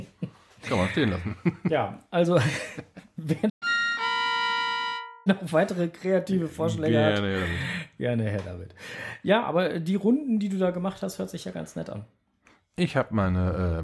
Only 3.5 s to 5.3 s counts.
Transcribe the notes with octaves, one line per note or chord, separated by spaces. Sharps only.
F6 A#6
A#4 B5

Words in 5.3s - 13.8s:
noch weitere kreative Vorschläge hat, Gerne, ja, damit. gerne her damit. Ja, aber die Runden, die du da gemacht hast, hört sich ja ganz nett an. Ich habe meine, äh,